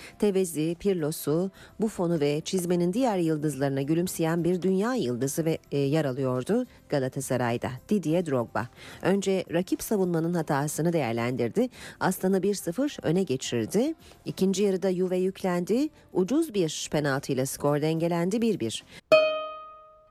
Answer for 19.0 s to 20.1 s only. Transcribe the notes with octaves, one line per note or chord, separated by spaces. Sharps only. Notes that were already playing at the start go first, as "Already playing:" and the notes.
D#5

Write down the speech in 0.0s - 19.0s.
Tevezi, Pirlo'su, Buffon'u ve çizmenin diğer yıldızlarına gülümseyen bir dünya yıldızı ve e, yer alıyordu Galatasaray'da. Didier Drogba. Önce rakip savunmanın hatasını değerlendirdi. Aslan'ı 1-0 öne geçirdi. İkinci yarıda Juve yüklendi. Ucuz bir penaltıyla skor dengelendi 1-1.